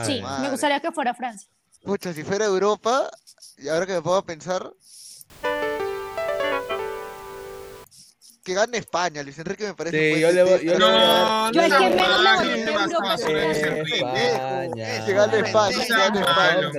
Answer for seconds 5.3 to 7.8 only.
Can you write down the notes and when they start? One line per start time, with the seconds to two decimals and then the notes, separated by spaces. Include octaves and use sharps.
5.44 D4 B4
5.62 A4
5.80 G4
6.17 E5
6.28 D5
6.40 D4 C#5
6.52 C#4 B4
6.69 A3 G4
6.79 A4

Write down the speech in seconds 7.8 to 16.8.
que gane España. Luis Enrique me parece Sí, yo le voy- No, Yo no No que seas gane malo, España.